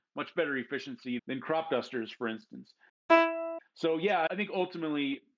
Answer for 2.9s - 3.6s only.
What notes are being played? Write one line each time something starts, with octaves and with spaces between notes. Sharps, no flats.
E4